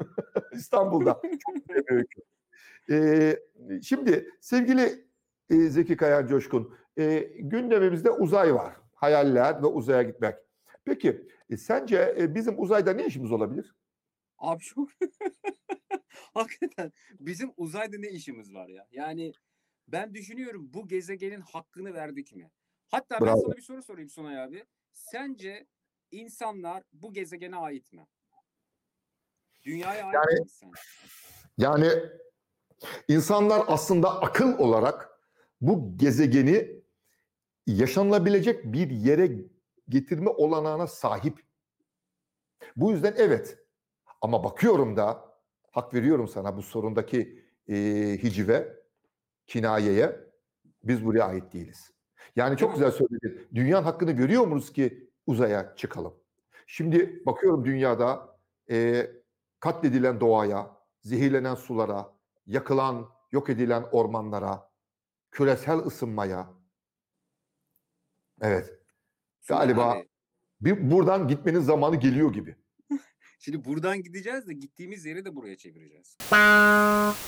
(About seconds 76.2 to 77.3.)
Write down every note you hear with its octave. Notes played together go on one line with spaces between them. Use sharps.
G#3